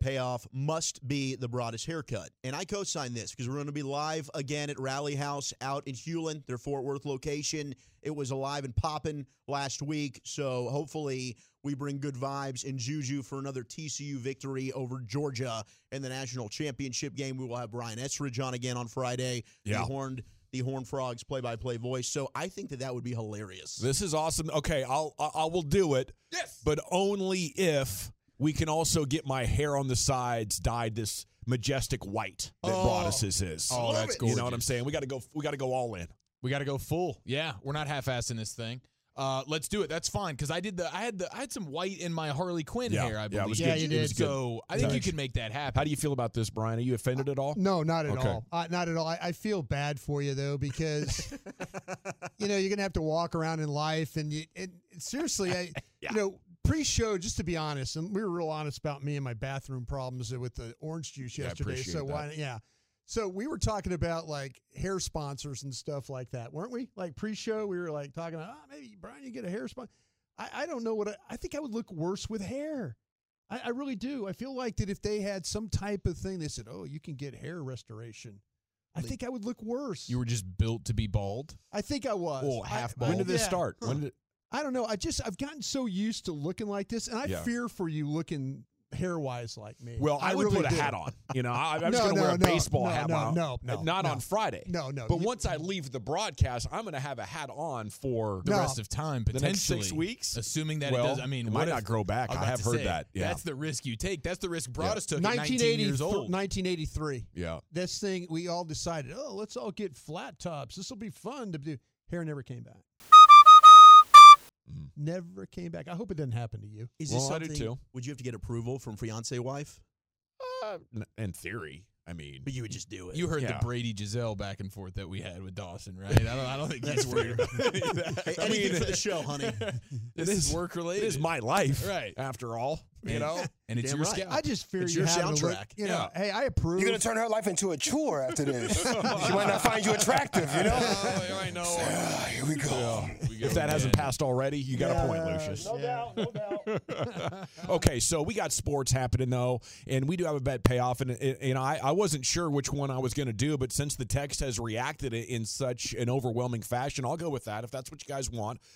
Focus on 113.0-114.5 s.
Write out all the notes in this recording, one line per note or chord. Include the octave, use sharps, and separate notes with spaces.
D#6
D6
D#6
D#6
D6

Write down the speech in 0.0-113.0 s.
payoff must be the Broaddus haircut. And I co sign this because we're going to be live again at Rally House out in Hulen, their Fort Worth location. It was alive and popping last week. So hopefully we bring good vibes and juju for another TCU victory over Georgia in the national championship game. We will have Brian Estridge on again on Friday. Yeah. The horned. The Horn Frogs play-by-play voice, so I think that that would be hilarious. This is awesome. Okay, I'll I I will do it. Yes. but only if we can also get my hair on the sides dyed this majestic white that Oh. Broaddus's is. Oh, that's You gorgeous. know what I'm saying? We got to go. We got to go all in. We got to go full. Yeah, we're not half-assing this thing. Uh, let's do it. That's fine because I did the I had the I had some white in my Harley Quinn Yeah, hair. I yeah, it believe. was Yeah, good. you It was did. So I think you can make that happen. How do you feel about this, Brian? Are you offended at all? No, not at Okay. all. Uh, not at all. I, I feel bad for you though because you know you're gonna have to walk around in life, and you and seriously, I you know pre-show just to be honest, and we were real honest about me and my bathroom problems with the orange juice Yeah, I yesterday. appreciate so why? Yeah. So we were talking about like hair sponsors and stuff like that, weren't we? Like pre-show, we were like talking about, oh, maybe Brian, you get a hair sponsor. I, I don't know what I, I think I would look worse with hair. I, I really do. I feel like that if they had some type of thing, they said, "Oh, you can get hair restoration." I think I would look worse. You were just built to be bald. I think I was. Oh, half I- bald. When did this Yeah. start? Huh. When did? It- I don't know. I just I've gotten so used to looking like this, and I Yeah. fear for you looking hair wise like me. Well, I, would really put a do. hat on. You know, I, I'm just going to no, wear a no, baseball no, hat. no, on- no, no, not no. on Friday. No, no. But You- once I leave the broadcast, I'm going to have a hat on for The No. rest of time, The next potentially. six weeks? assuming that Well, it does. I mean, it might if- not grow back. I have heard say, that. Yeah. That's the risk you take. That's the risk Broaddus took at 1980 years old. 1983. yeah. This thing we all decided, oh, let's all get flat tops. This will be fun to do. Hair never came back.